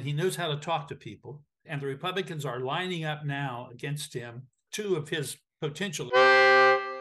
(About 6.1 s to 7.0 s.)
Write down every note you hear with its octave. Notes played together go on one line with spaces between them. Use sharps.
G4 C5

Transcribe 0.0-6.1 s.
he knows how to talk to people. And the Republicans are lining up now against him. Two of his potential